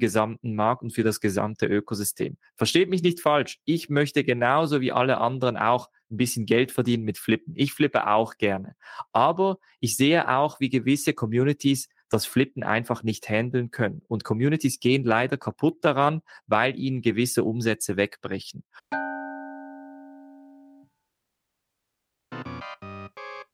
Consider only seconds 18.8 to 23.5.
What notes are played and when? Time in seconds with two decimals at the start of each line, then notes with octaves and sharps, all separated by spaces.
18.92 C#4 D#5 G5 A5 F#6 G6
22.32 B2 D#3 C4 F4 F#4 A4
22.45 F2 B2 C#4 D6
22.61 D5 D#5 F5 G5 B5 C6
22.82 G2 D#5
23.17 G#4 C5 C#5 D6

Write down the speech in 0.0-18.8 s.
gesamten Markt und für das gesamte Ökosystem. Versteht mich nicht falsch. Ich möchte genauso wie alle anderen auch ein bisschen Geld verdienen mit Flippen. Ich flippe auch gerne. Aber ich sehe auch, wie gewisse Communities das Flippen einfach nicht handeln können. Und Communities gehen leider kaputt daran, weil ihnen gewisse Umsätze wegbrechen.